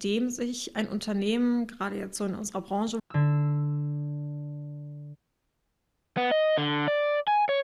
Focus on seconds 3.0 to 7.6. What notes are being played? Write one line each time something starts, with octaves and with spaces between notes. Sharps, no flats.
D3 E6
B3
D#5
D3
D5
G#5
C#5